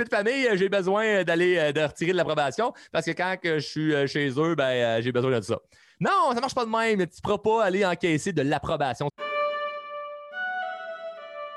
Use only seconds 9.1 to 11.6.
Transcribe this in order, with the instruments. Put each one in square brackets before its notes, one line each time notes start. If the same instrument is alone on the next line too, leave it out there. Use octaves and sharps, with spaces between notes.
[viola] D5
F#5
E5
D5